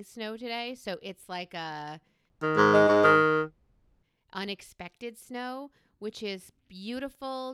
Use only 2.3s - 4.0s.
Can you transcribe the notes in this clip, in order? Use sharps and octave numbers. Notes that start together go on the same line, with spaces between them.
D#3
G#2
G#3
G#2
D#3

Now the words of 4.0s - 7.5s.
unexpected snow, which is beautiful,